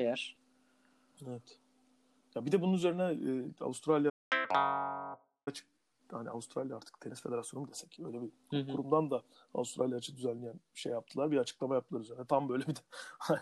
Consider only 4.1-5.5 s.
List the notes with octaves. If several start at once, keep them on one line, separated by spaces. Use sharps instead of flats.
C4 E4
F#2 C#3